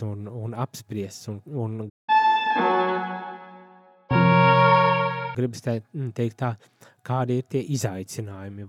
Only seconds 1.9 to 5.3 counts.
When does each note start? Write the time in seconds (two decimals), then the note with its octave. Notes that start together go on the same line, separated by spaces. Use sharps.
2.09 A5
2.53 F#3 G#5
4.11 C3 F3 A#4 C#5